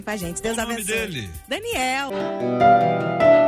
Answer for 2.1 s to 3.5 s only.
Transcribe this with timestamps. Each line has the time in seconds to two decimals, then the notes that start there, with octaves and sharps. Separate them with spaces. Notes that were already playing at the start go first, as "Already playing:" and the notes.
Already playing: G3 D4
2.20 E4
2.40 B2
2.60 G3 F5
2.81 E3
3.00 E3
3.20 D4 E5